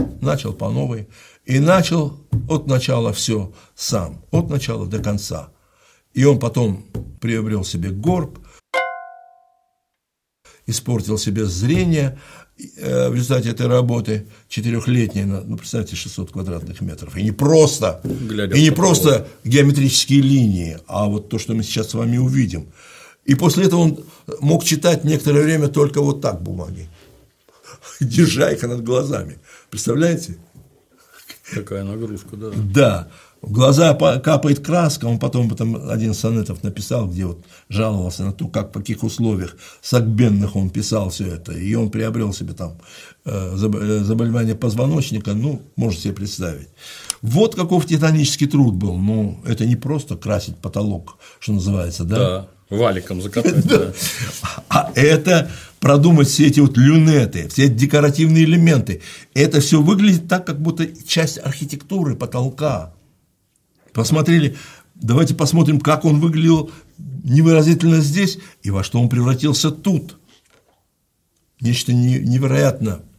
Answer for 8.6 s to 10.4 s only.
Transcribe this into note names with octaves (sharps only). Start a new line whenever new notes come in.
C5 F5 F#5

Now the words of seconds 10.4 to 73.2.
испортил себе зрение э, в результате этой работы четырехлетней, ну, представьте, 600 квадратных метров. И не просто, Глядя и не просто геометрические линии, а вот то, что мы сейчас с вами увидим. И после этого он мог читать некоторое время только вот так бумаги, держа их над глазами. Представляете? Какая нагрузка, да. Да в глаза капает краска, он потом, потом один сонетов написал, где вот жаловался на то, как, в каких условиях сагбенных он писал все это, и он приобрел себе там э, э, заболевание позвоночника, ну, можете себе представить. Вот каков титанический труд был, ну, это не просто красить потолок, что называется, да? Да, валиком закатать, да. А это продумать все эти вот люнеты, все эти декоративные элементы, это все выглядит так, как будто часть архитектуры потолка, посмотрели, давайте посмотрим, как он выглядел невыразительно здесь и во что он превратился тут. Нечто невероятно